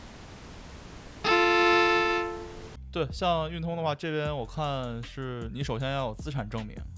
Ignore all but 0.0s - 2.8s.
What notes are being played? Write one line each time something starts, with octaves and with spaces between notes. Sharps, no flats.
F4 A4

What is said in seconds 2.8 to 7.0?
对，像运通的话，这边我看是你首先要有资产证明，